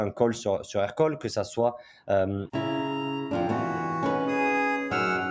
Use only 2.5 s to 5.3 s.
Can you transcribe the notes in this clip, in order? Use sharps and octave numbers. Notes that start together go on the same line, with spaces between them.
C#3 E4 A#5
F2 F3 D4
E3 B3 F#4
C#4 D#4 B4
G#4 D#6
F#2 F#3 D#4 F#5 E6 F6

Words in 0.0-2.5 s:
un call sur, sur AirCall, que ça soit euh,